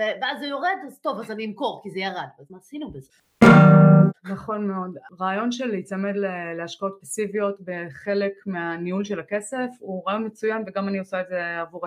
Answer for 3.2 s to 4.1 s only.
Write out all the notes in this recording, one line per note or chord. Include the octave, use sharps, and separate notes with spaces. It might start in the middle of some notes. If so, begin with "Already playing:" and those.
D#3 F#3 G3 A#3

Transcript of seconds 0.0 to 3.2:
ואז זה יורד אז טוב אז אני אמכור כי זה ירד, אז מה עשינו בזה?